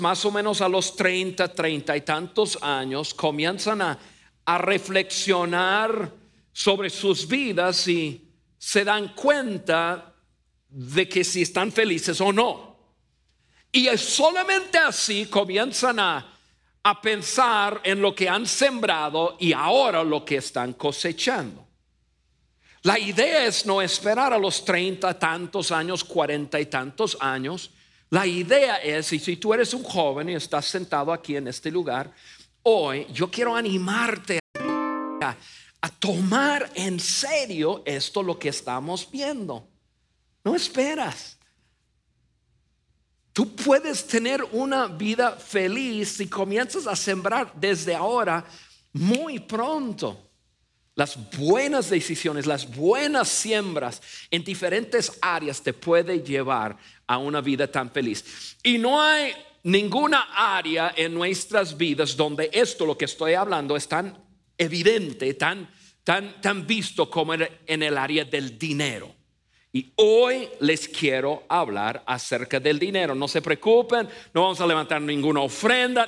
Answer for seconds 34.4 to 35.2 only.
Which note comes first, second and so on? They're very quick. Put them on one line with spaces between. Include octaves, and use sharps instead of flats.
D5 C4 D#4 A4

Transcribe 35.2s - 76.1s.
a, a tomar en serio esto lo que estamos viendo. No esperas. Tú puedes tener una vida feliz si comienzas a sembrar desde ahora muy pronto. Las buenas decisiones, las buenas siembras en diferentes áreas te puede llevar a una vida tan feliz. Y no hay ninguna área en nuestras vidas donde esto, lo que estoy hablando, es tan evidente, tan, tan, tan visto como en el área del dinero. Y hoy les quiero hablar acerca del dinero. No se preocupen, no vamos a levantar ninguna ofrenda,